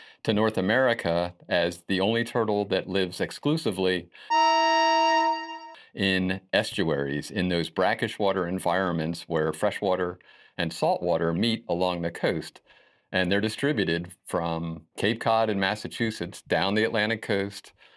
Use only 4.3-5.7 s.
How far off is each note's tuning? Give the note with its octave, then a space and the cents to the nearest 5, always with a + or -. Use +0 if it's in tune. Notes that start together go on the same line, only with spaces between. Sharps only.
E4 -10 A#5 +0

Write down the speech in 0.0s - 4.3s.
to North America as the only turtle that lives exclusively